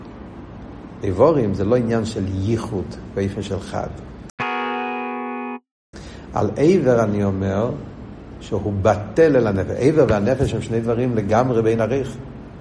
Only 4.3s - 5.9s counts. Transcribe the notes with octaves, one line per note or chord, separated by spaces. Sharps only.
B3 F#4 G#4 A#4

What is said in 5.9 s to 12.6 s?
על עבר אני אומר שהוא בטל אל הנפש. עבר והנפש הם שני דברים לגמרי בין עריך.